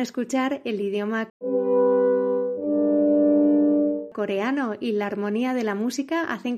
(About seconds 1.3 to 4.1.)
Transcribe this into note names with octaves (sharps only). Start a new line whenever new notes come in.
G3 C4 B4
G2 G#3 D4 A#4 D5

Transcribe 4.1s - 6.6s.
coreano y la armonía de la música hacen